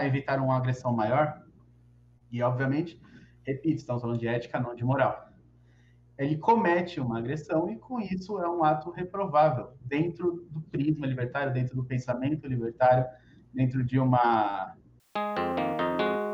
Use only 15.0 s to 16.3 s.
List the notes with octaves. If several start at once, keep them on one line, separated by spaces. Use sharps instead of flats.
G#3 G#4
F2 C4
D#3 A#3
F2 D#4
G#3 F#4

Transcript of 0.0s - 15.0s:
evitar uma agressão maior, e obviamente, repito, estamos falando de ética, não de moral ele comete uma agressão e com isso é um ato reprovável dentro do prisma libertário, dentro do pensamento libertário, dentro de uma